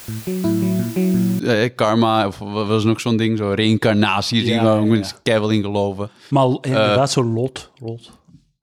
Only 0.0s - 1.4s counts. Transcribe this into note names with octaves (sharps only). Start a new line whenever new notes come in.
A2
F#3
A2 E4
F#3
A#2
F#3
A#2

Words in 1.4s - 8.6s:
eh, karma, of wat was nog zo'n ding? Zo reïncarnatie, Ja, waar mensen in geloven. Maar inderdaad, zo lot, lot.